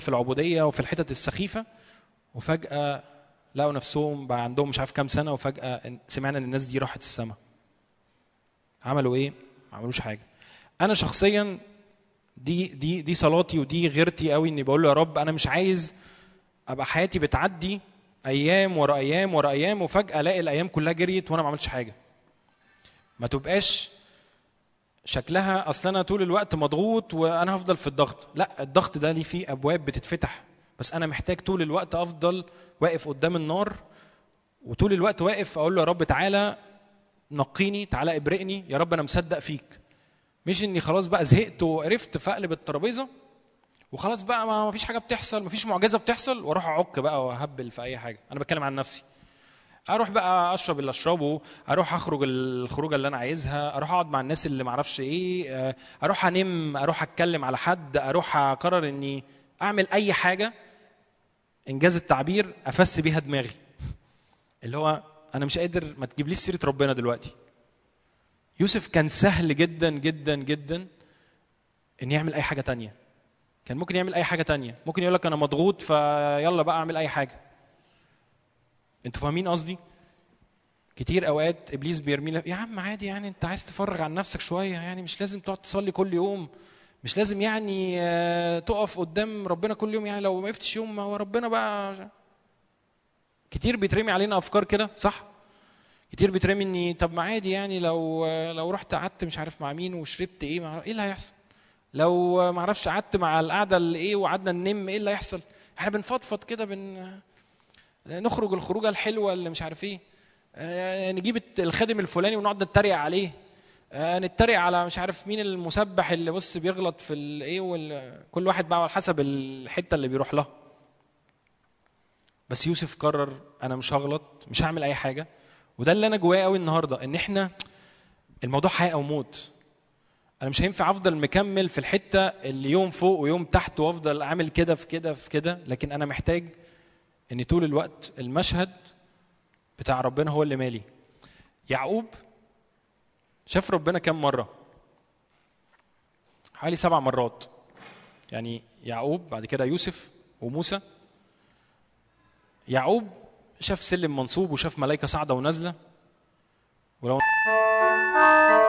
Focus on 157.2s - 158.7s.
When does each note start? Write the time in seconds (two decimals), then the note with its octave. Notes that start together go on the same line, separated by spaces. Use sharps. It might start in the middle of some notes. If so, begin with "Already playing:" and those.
Already playing: A5
157.46 A3
157.80 F#4
158.14 D#4 A5
158.48 A3 B5